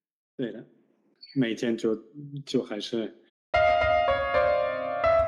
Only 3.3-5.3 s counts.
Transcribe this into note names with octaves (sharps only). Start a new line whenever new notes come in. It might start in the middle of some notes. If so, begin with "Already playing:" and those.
D#5 F5
D#5 F5
C#5
C5 D5
E5